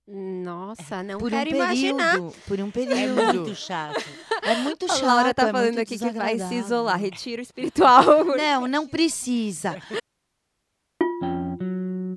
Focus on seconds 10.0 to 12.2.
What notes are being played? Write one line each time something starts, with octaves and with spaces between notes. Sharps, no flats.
F4
F2 C#4 G5
F#3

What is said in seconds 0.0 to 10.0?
Nossa, não por quero um imaginar. período. Por um É período. muito chato. É muito A chato. Laura tá é falando muito aqui que vai se isolar, retiro espiritual. Não, não precisa.